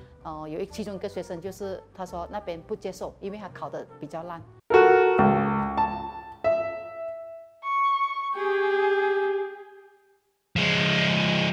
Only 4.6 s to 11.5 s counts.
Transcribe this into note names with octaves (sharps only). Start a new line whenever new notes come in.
F#4 A4 A#4
C#2
A5
E5
C#6
G4 G#4
F3 G#3